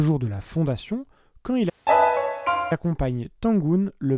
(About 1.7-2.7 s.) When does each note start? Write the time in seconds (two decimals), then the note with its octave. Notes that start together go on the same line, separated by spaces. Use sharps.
1.87 B4 D#5 E5 G#5 A5
2.17 C#5
2.46 F5 C6 F6 D7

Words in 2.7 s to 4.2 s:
accompagne Tangun, le